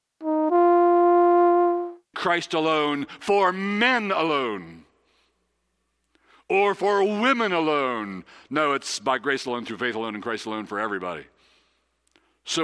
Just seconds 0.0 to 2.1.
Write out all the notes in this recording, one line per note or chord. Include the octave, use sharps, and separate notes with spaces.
D#4
F4